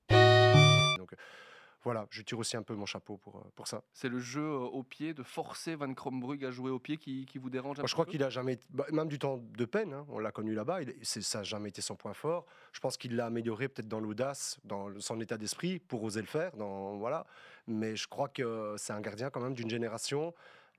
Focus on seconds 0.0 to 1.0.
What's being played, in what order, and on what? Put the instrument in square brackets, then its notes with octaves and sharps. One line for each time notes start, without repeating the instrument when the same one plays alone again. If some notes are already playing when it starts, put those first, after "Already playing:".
[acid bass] A2 [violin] F#4 A#6 [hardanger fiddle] D#5
[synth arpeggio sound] D3 [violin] D6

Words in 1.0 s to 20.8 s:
Donc voilà, je tire aussi un peu mon chapeau pour, euh, pour ça. C'est le jeu euh, au pied, de forcer Van Krombrug à jouer au pied qui, qui vous dérange un Je crois qu'il a jamais, bah, même du temps de peine, hein, on l'a connu là-bas, ça n'a jamais été son point fort. Je pense qu'il l'a amélioré peut-être dans l'audace, dans son état d'esprit, pour oser le faire. Dans, voilà. Mais je crois que c'est un gardien quand même d'une génération